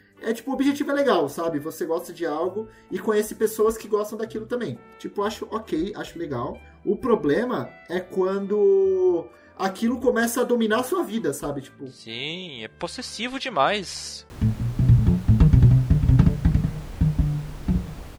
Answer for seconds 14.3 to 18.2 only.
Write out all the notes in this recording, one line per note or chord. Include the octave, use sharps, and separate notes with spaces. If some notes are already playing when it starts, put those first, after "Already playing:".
A2
A#2
C3
A#2
A2
F2
A2
D#3
C3
A#2
C3
D3
D3
C3
D#3
D3
D#3
D3
D#3
D#3
D3
F3
D#3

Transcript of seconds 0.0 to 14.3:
é tipo, o objetivo é legal, sabe? Você gosta de algo e conhece pessoas que gostam daquilo também. Tipo, acho ok, acho legal. O problema é quando aquilo começa a dominar a sua vida, sabe? Tipo, Sim, é possessivo demais.